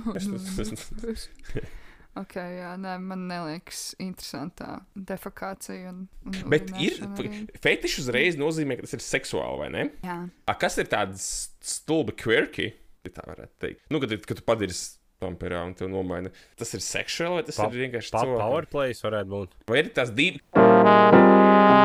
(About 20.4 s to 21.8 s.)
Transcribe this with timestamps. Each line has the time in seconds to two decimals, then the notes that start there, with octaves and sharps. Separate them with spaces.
20.55 A#2 F3 G3 A#3 C#4 E4
20.84 G#3
21.12 G3 G#3 C4 F4 A#4
21.69 C3 G3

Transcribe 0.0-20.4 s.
es, es, es, ok, jā, nē, man neliekas interesantā defekācija. Un, un Bet ir fetišs uzreiz nozīmē, ka tas ir seksuāli, vai ne? Jā, A, kas ir tāds stulbi quirky? Ja tā varētu teikt. Nu, kad, kad tu padari pamperā un te nomaini. Tas ir seksuāli, vai tas Pa- ir vienkārši Pa, cilvēkam? Powerplays varētu būt. Vai ir tās div...